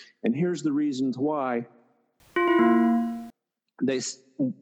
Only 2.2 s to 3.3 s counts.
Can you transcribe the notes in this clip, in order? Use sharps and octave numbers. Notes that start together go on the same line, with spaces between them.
F4
E4
A#3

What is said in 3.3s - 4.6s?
they,